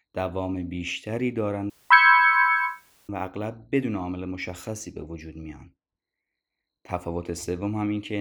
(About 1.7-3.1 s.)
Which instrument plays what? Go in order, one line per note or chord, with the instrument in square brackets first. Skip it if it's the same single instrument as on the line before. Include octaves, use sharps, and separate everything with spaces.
[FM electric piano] B5 C6 E6 G6 G#6 C#7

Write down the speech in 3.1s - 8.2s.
و اغلب بدون عامل مشخصی به وجود میان. تفاوت سوم هم این که